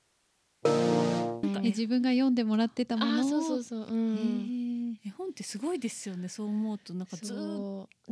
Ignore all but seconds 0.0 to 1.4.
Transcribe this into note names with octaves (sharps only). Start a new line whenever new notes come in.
A#2 D3 F3 A#3 D#4 A#4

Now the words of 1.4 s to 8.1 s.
うん。自分が読んでもらってたもの。をあーそうそうそう。うん。絵本ってすごいですよね。そう思うとなんかずーっとそう。